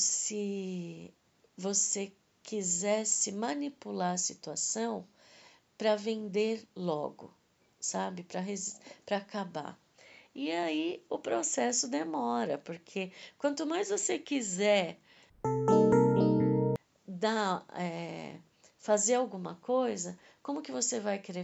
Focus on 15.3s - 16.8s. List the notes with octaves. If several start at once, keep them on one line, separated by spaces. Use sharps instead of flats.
C3 A4
G3 A#3 D#4 A4
C3 A#4
G3 A#3 D#4
C3